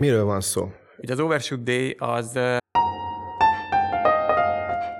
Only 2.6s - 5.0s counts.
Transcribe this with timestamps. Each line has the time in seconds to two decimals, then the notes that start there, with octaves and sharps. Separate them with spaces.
2.75 A#5
3.41 A5
3.72 G5
3.92 F5
4.05 D#5
4.29 D#5
4.37 F5
4.69 F5